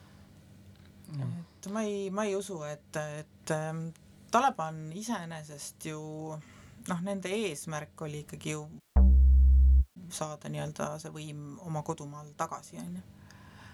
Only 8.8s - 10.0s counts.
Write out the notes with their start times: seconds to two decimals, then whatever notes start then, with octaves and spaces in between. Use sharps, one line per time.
8.96 C2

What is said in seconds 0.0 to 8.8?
et ma ei, ma ei usu, et, et ähm, Taliban iseenesest ju noh, nende eesmärk oli ikkagi ju